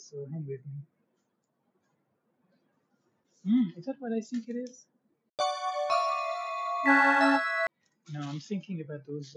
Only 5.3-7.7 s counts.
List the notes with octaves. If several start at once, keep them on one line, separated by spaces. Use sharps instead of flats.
D5 F#5 C#6
E5 F5 C#6 D6
C#4 A5 F#6 G#6 B6
E5 E6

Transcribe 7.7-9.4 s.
No, I'm thinking about those.